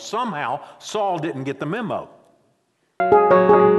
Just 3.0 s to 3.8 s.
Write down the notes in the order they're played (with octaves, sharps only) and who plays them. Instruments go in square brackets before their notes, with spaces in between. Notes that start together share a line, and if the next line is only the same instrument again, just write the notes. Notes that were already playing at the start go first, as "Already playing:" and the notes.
Already playing: [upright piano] F#3 [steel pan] F5
[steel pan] G#4
[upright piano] F#3 [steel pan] C#5
[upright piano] F#3 [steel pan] G#4
[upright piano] G#3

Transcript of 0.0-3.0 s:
Somehow, Saul didn't get the memo.